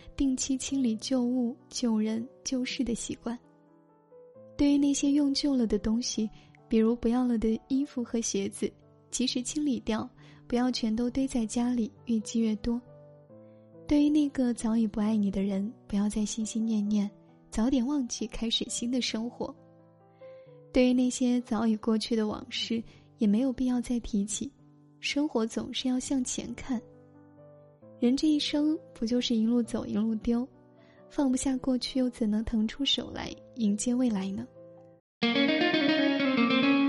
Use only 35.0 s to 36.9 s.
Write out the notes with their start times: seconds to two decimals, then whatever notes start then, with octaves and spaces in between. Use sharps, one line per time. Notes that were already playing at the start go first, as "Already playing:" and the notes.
35.23 A#3
35.35 C#4
35.48 D#4
35.61 F4
35.74 D#4
35.81 C#4
35.89 D#4
35.99 C#4
36.20 C#4
36.25 C4
36.37 A#3
36.50 C4
36.63 C#4